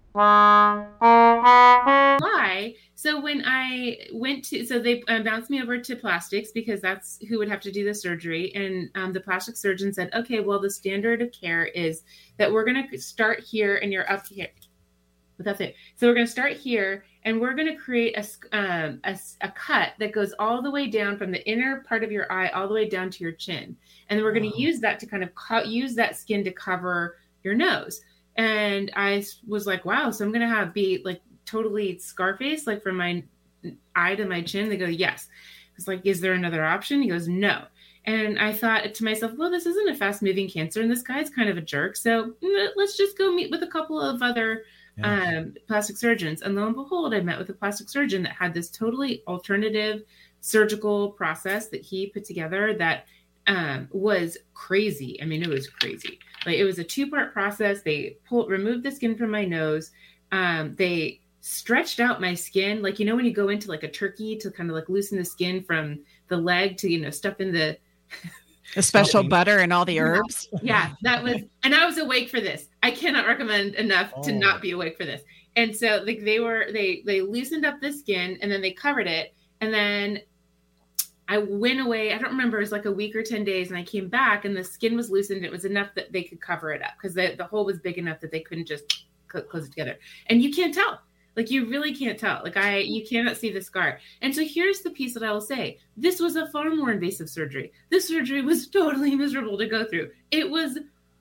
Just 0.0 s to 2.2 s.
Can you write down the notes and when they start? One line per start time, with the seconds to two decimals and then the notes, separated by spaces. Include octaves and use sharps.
0.17 G#3
1.02 A#3
1.44 B3
1.86 C#4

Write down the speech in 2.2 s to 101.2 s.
why. So when I went to, so they uh, bounced me over to plastics because that's who would have to do the surgery, and um, the plastic surgeon said, "Okay, well, the standard of care is." That we're going to start here and you're up here. But that's it. So we're going to start here and we're going to create a, um, a, a, cut that goes all the way down from the inner part of your eye all the way down to your chin. And we're going to use that to kind of co- use that skin to cover your nose. And I was like, wow, so I'm going to have be like totally Scarface, like from my eye to my chin. They go, yes. It's like, is there another option? He goes, no. And I thought to myself, well, this isn't a fast moving cancer, and this guy's kind of a jerk. So mm, let's just go meet with a couple of other yeah. um, plastic surgeons. And lo and behold, I met with a plastic surgeon that had this totally alternative surgical process that he put together that um, was crazy. I mean, it was crazy. Like it was a two part process. They pulled, removed the skin from my nose. Um, they stretched out my skin, like you know when you go into like a turkey to kind of like loosen the skin from the leg to you know stuff in the the special butter and all the herbs. Yeah, that was, and I was awake for this. I cannot recommend enough oh. to not oh. be awake for this. And so, like, they were, they, they loosened up the skin and then they covered it. And then I went away. I don't remember. It was like a week or 10 days. And I came back and the skin was loosened. It was enough that they could cover it up because the, the hole was big enough that they couldn't just close it together. And you can't tell like you really can't tell. Like I you cannot see the scar. And so here's the piece that I will say. This was a far more invasive surgery. This surgery was totally miserable to go through. It was